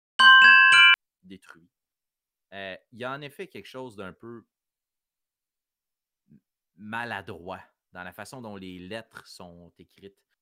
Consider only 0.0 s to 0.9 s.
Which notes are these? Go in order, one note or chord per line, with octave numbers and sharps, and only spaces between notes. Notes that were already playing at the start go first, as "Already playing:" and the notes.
C6 G6 F#7
G#6 E7
F6 D7 F#7